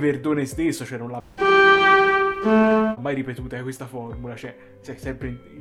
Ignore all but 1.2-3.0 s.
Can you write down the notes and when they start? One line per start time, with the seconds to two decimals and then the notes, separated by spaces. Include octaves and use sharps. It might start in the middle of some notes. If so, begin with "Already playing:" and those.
1.41 G4
2.44 A3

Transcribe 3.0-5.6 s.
mai ripetuta questa formula, cioè, sempre,